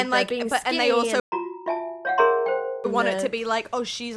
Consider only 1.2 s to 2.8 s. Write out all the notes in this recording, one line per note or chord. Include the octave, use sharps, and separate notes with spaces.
F4 F#4 A#5
F4 E5 G#5 A5
C#5 F5 F#5
G#4 A#4 C#5 E5 A#5 C6
C5 G5